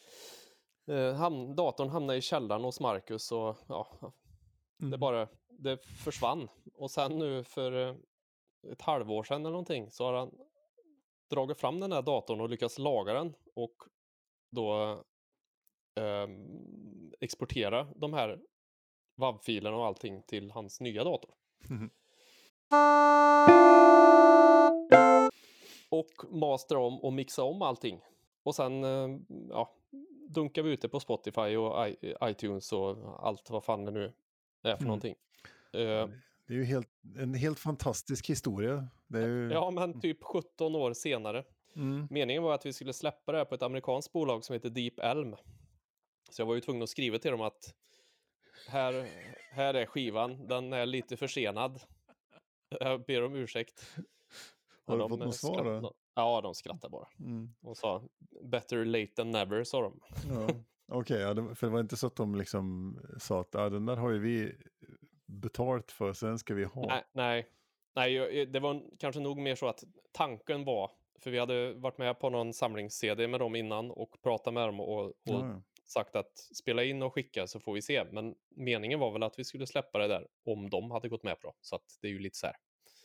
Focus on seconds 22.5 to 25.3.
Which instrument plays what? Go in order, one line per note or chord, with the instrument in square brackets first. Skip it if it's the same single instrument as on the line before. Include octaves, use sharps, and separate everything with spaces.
[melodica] D4
[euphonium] E4 [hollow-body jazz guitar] F4
[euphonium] C4 [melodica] A4 [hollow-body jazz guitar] C5 F5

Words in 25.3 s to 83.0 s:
Och mastera om och mixa om allting. Och sen eh, ja, dunkar vi ut det på Spotify och I- iTunes och allt vad fan det nu är för Mm. någonting. Eh, Det är ju helt, en helt fantastisk historia. Ju, ja, men typ 17 år senare. mm, Meningen var att vi skulle släppa det här på ett amerikanskt bolag som heter Deep Elm. Så jag var ju tvungen att skriva till dem att här, här är skivan, den är lite försenad. Jag ber om ursäkt. Har du fått något svar då? Ja, de skrattade bara. mm, Och sa better late than never, sa de. ja. Okej, ja, det- för det var inte så att de liksom sa att ah, den där har ju vi betalt för, så den ska vi ha. Nej, nej. nej det var kanske nog mer så att tanken var, för vi hade varit med på någon samlings-CD med dem innan och pratat med dem och, och Ja, ja. sagt att spela in och skicka så får vi se. Men meningen var väl att vi skulle släppa det där om de hade gått med på det. Så att det är ju lite så här.